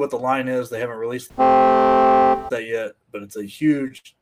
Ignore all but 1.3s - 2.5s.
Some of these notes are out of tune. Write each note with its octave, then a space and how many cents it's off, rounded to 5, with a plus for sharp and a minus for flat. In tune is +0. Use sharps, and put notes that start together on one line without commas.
A3 -15 C4 +0 G4 +0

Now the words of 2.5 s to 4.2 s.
that yet, but it's a huge,